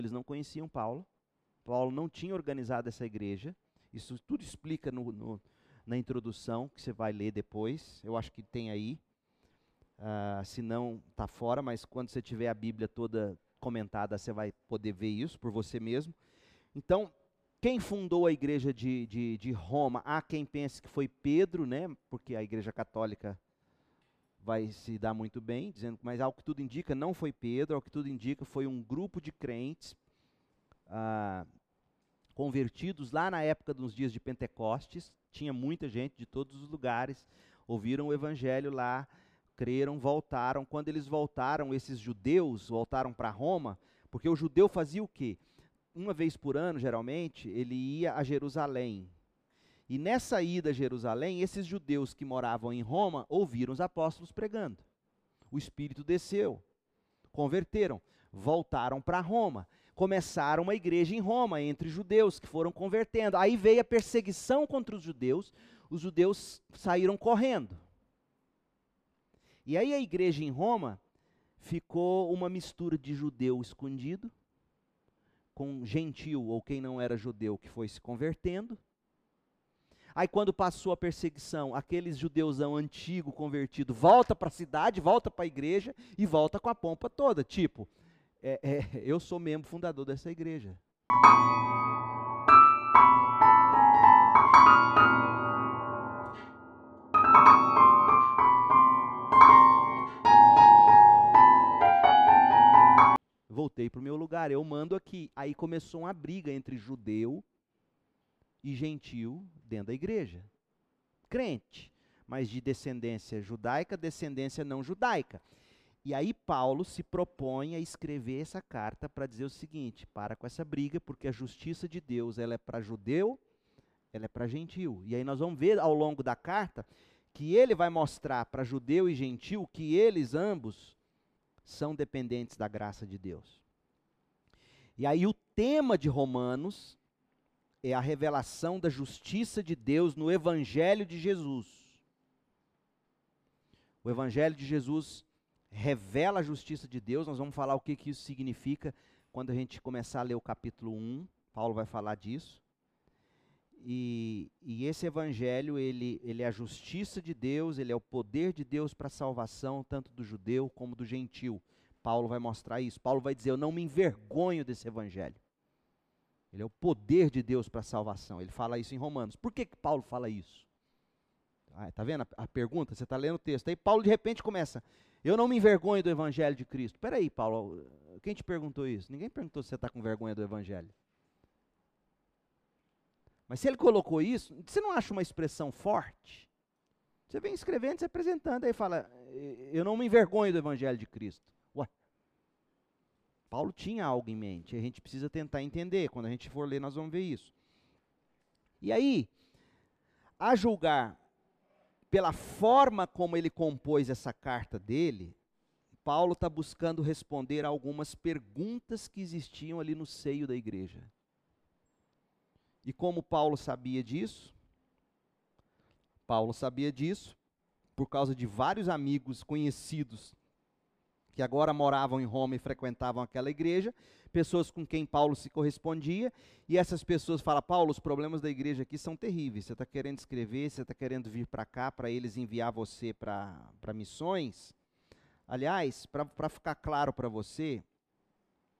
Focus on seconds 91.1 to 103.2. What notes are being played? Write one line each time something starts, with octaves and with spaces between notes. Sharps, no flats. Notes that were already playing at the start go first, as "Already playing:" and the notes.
Already playing: B5 C#6
C#6 D#6
D6 E6
B5 C#6
A5 B5
G#5 A#5
A#5
A5 B5
C#6
C6
B5 C#6
D#6 F6
D#6 F6
D#6
E6
C#6 D#6
C#6 D#6
C6 D6
C6 D6
B5 C#6
C6 D6
C6
C#6
A#5 C6
G#5 A#5
G#5 A#5
G#5 A#5
A5 B5
F5 G5
F#5 G#5
G5 A5
G#5 A#5
A5 B5
C#6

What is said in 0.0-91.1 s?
Eles não conheciam Paulo. Paulo não tinha organizado essa igreja. Isso tudo explica no, no, na introdução, que você vai ler depois. Eu acho que tem aí. Uh, se não, está fora, mas quando você tiver a Bíblia toda comentada, você vai poder ver isso por você mesmo. Então, quem fundou a igreja de, de, de, Roma? Há quem pense que foi Pedro, né? Porque a igreja católica vai se dar muito bem, dizendo, mas ao que tudo indica, não foi Pedro, ao que tudo indica, foi um grupo de crentes ah, convertidos lá na época dos dias de Pentecostes. Tinha muita gente de todos os lugares, ouviram o evangelho lá, creram, voltaram. Quando eles voltaram, esses judeus voltaram para Roma, porque o judeu fazia o quê? uma vez por ano, geralmente, ele ia a Jerusalém. E nessa ida a Jerusalém, esses judeus que moravam em Roma ouviram os apóstolos pregando. O Espírito desceu, converteram, voltaram para Roma, começaram uma igreja em Roma entre judeus que foram convertendo. Aí veio a perseguição contra os judeus, os judeus saíram correndo. E aí a igreja em Roma ficou uma mistura de judeu escondido com gentil ou quem não era judeu que foi se convertendo. Aí quando passou a perseguição, aqueles judeusão antigo convertido volta para a cidade, volta para a igreja e volta com a pompa toda. Tipo, é, é, eu sou membro fundador dessa igreja.